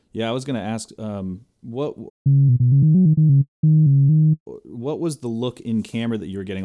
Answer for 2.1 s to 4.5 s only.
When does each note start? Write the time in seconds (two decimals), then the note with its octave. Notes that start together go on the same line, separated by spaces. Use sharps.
2.26 C#3
2.49 B2
2.60 B2
2.72 C#3
2.82 D#3
2.94 F#3
3.05 D#3
3.17 D#3
3.29 C#3
3.63 D#3
3.86 C#3
4.09 D#3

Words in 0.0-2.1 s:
Yeah, I was going to ask um, what